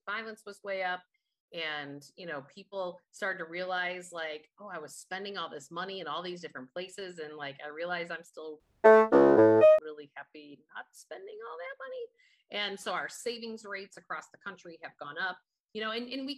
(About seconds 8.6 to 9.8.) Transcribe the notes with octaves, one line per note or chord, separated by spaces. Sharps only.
A3
C#2
A2
D#5